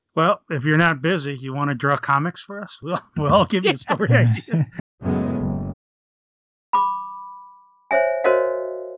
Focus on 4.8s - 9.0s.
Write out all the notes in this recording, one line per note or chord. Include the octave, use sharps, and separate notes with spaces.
F#2 A2 C#3 F#3 G#3 B3
F#1
B5 D6
C5 C#5 E5 G#5
F#4 A#4 C5 C#5 D#5 F5